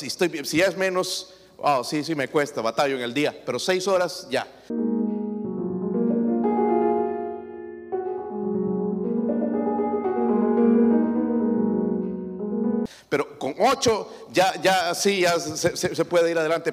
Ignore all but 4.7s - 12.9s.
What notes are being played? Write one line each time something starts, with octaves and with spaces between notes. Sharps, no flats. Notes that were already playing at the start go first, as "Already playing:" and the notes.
Already playing: A#3 D#4 F#4
G#3
F#3
F3
F#3
G#3
A#3
D4
F4
G#4
F#4
F4
F4
F#4
G#4
F#4
G#3
F#3
F#3
F#3
G#3
G#3
A#3
B3
D4
D4
G#4
G#4
G#4
G#4
F#4
A#3
G#3
G#3
A#3
B3
D#4
D#4
B3
A#3
G#3
F#3
F#3
G#3
A#3
B3